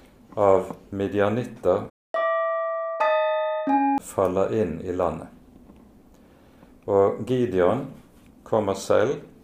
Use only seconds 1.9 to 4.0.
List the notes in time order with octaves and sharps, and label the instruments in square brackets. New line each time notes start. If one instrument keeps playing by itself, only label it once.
[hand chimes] E5 D6
D#5 A5 D#6 A6 B6
C#4 G#5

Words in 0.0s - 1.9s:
av midjanitter